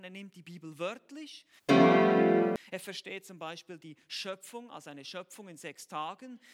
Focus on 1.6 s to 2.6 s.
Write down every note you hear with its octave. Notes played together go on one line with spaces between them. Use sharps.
F3 G3 A3 B3 C#4 F4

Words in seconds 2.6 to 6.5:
Er versteht zum Beispiel die Schöpfung als eine Schöpfung in sechs Tagen.